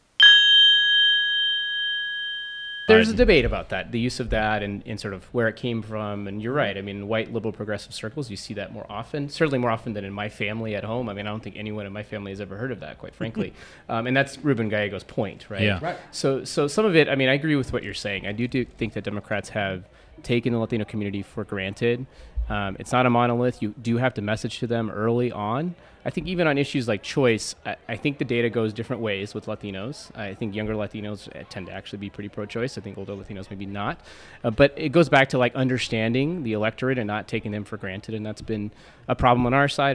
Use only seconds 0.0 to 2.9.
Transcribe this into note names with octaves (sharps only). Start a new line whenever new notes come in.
G#6 G7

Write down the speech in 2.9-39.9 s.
there's a debate about that, the use of that, and, and sort of where it came from. And you're right. I mean, white liberal progressive circles, you see that more often. Certainly more often than in my family at home. I mean, I don't think anyone in my family has ever heard of that, quite frankly. um, and that's Ruben Gallego's point, right? Yeah. Right. So so some of it. I mean, I agree with what you're saying. I do, do think that Democrats have taken the Latino community for granted. Um, it's not a monolith. You do have to message to them early on. I think even on issues like choice, I, I think the data goes different ways with Latinos. I think younger Latinos uh, tend to actually be pretty pro-choice. I think older Latinos maybe not. Uh, but it goes back to like understanding the electorate and not taking them for granted, and that's been a problem on our side.